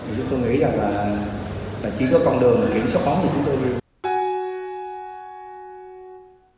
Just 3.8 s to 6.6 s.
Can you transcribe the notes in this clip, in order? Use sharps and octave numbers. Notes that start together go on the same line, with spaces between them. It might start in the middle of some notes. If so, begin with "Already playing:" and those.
F#4 G#5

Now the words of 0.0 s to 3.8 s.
Chúng tôi nghĩ rằng là là chỉ có con đường kiểm soát bóng thì chúng tôi